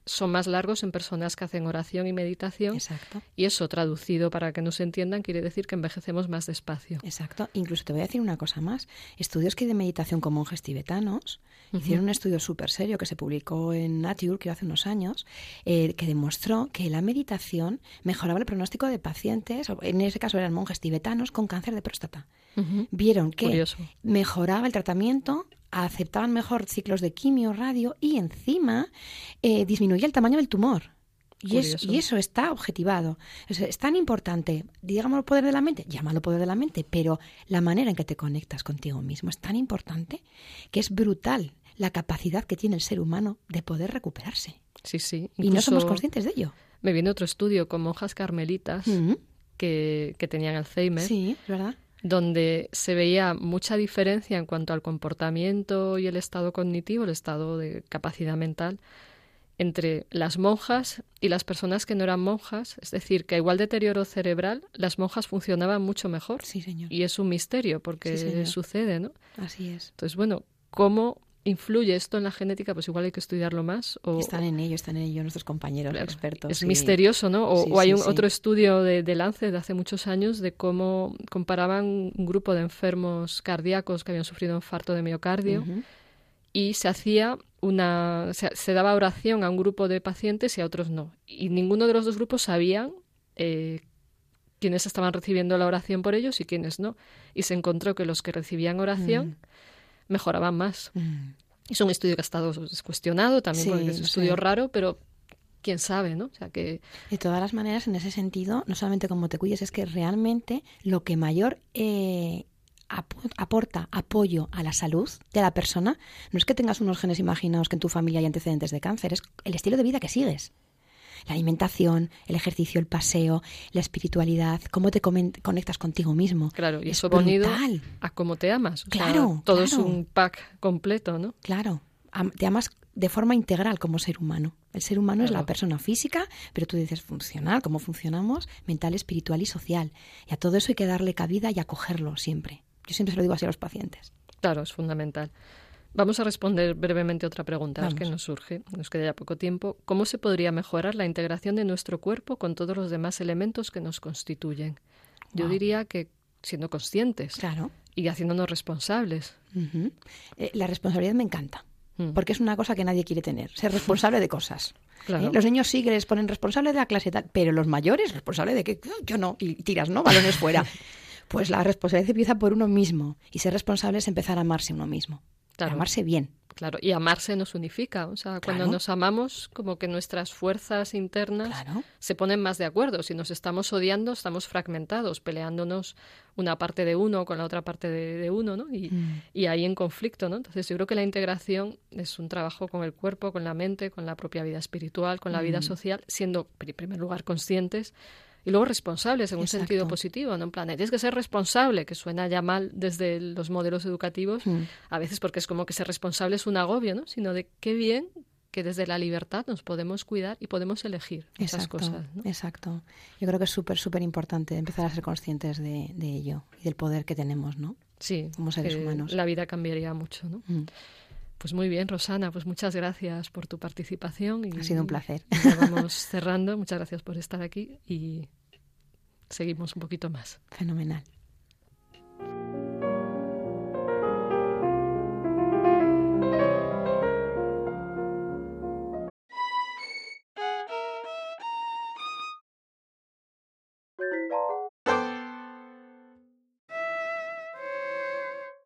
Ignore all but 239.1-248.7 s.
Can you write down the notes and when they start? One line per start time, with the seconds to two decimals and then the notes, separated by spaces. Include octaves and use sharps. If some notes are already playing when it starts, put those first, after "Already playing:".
239.34 B5
239.81 C#7
240.37 G#4 F#5
240.69 A#4 E5
241.04 E5
241.41 A#5
241.99 D#6
243.99 F#4 C#5 G6 A6
244.11 E4 C5 B6
244.30 B4 D5 F5 A5 A#5 C6
244.49 G#4 F#5
244.86 B3 A4 C5 G5 D6
246.72 E5
247.57 C5 C#5